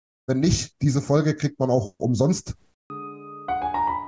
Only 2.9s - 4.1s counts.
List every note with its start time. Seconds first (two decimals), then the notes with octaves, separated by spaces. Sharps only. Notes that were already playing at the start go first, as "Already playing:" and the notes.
Already playing: D3 G#3 D#6
3.48 F#5
3.62 G#5
3.74 A#5
3.87 B5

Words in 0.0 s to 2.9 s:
Wenn nicht, diese Folge kriegt man auch umsonst.